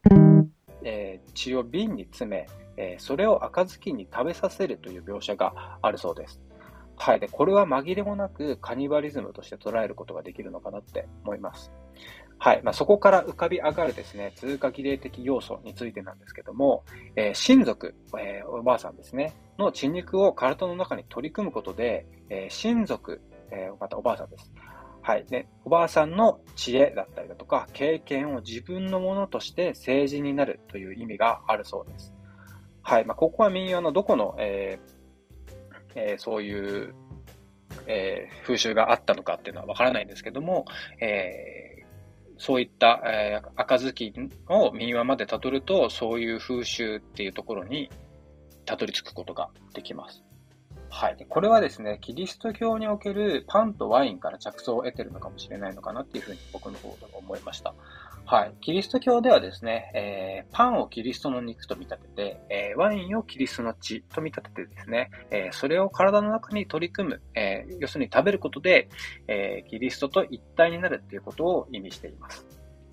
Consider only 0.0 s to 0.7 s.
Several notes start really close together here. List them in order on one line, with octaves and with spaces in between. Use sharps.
G#3 G3 D#3